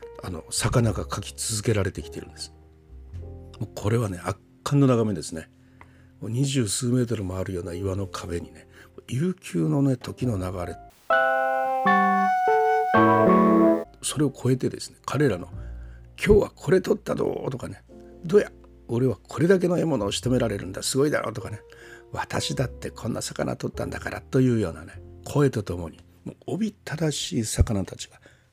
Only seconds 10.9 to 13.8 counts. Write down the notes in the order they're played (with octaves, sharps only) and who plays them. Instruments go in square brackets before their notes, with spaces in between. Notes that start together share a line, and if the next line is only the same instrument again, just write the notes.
[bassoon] C4 [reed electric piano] E5 F#6
[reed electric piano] G3 C#6 A6 [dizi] F#5
[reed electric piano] A4
[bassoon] F#2 [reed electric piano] A2 C#6 G6 [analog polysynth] A3 E4
[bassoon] E2 [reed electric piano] F#3 C#6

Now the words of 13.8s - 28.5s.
それを超えてですね彼らの「今日はこれ取ったぞ」とかね「どうや俺はこれだけの獲物を仕留められるんだすごいだろ」とかね「私だってこんな魚取ったんだから」というようなね声とともにもうおびただしい魚たちが